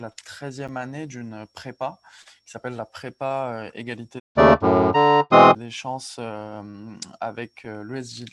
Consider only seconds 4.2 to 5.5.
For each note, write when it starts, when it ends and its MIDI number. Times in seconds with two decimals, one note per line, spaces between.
4.37 4.53 39
4.37 4.53 49
4.37 4.53 57
4.37 4.53 74
4.62 4.90 42
4.62 4.90 45
4.94 5.20 50
4.94 5.20 82
5.32 5.51 47
5.32 5.51 52
5.32 5.51 56
5.32 5.51 60
5.32 5.51 84
5.32 5.51 87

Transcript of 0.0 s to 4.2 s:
la 13e année d'une prépa qui s'appelle la prépa égalité